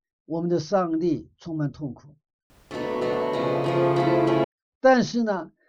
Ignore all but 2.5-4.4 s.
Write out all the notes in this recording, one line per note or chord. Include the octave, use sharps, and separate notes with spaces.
B2 F#3 A3 D4
B2 F#3 A3 D4
C#3 F3 A3
C#3 F3 A3
F3 A3 C#4 E4
F3 A3 C#4 E4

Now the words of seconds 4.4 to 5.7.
但是呢，